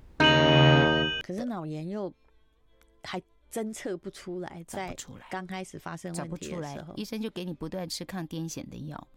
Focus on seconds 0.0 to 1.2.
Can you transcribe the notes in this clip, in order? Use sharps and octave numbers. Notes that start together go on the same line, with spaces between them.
D#2 C#3 D#4 G6 D#7 F#7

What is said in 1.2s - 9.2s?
可是脑炎又还侦测不出来，在刚开始发生问题的时候，医生就给你不断吃抗癫痫的药。